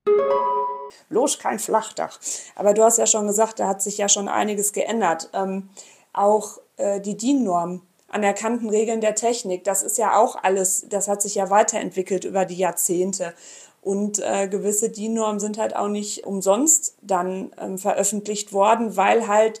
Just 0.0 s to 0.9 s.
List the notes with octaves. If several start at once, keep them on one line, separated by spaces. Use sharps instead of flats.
G#4
C#5
B5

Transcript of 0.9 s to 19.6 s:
bloß kein Flachdach. Aber du hast ja schon gesagt, da hat sich ja schon einiges geändert. Ähm, auch äh, die DIN-Norm anerkannten Regeln der Technik. Das ist ja auch alles, das hat sich ja weiterentwickelt über die Jahrzehnte. Und äh, gewisse DIN-Normen sind halt auch nicht umsonst dann ähm, veröffentlicht worden, weil halt